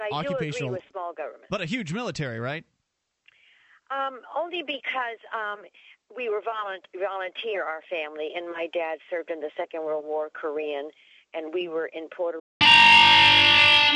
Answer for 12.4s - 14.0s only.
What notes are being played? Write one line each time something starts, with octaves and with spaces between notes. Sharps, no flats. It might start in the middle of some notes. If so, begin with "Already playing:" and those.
D4 A#5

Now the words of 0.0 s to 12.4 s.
I do occupational. agree with small government. But a huge military, right? Um, only because um, we were volunt- volunteer, our family, and my dad served in the Second World War, Korean, and we were in Puerto